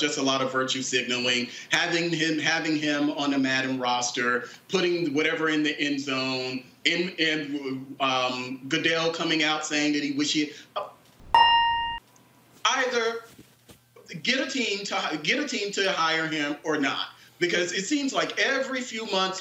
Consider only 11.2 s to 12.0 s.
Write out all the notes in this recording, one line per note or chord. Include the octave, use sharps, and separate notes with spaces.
A#5